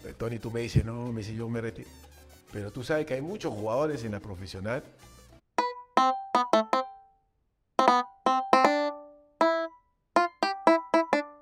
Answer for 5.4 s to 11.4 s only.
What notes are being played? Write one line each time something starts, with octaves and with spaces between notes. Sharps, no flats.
B4
C4
B3
A3
C4
C4
B3
C4
C4
D4
E4
F4
G4
E4
E4
D4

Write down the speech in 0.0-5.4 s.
Tony, tú me dices, no, me dice, yo me retiro. Pero tú sabes que hay muchos jugadores en la profesional